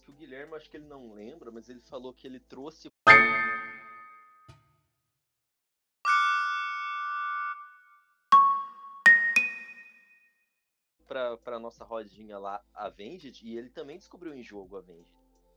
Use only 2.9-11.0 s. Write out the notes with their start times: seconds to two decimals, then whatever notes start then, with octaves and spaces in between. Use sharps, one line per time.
3.07 D#6 G6 A6 C7 C#7
6.05 D6 F6 F#6 C#7
8.32 C#6
9.06 A#6
9.36 D#7